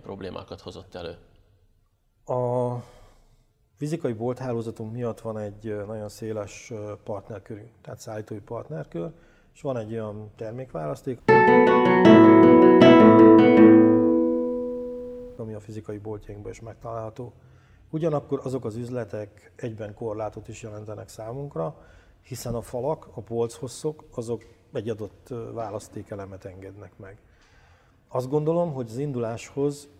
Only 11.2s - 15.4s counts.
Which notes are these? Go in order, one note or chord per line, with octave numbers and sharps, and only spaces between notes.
F#3 A4
B3
B3 F#4
F#3
A2 E4
F#3
B3
F#3
B3 E4
A2
A2
B3
A2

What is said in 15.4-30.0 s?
ami a fizikai boltjainkban is megtalálható. Ugyanakkor azok az üzletek egyben korlátot is jelentenek számunkra, hiszen a falak, a polchosszok, azok egy adott választékelemet engednek meg. Azt gondolom, hogy az induláshoz